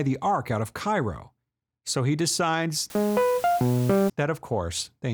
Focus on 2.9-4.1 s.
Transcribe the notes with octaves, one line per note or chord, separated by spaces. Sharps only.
G#3
B4
F5
B2
G3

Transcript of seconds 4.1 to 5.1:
that, of course, they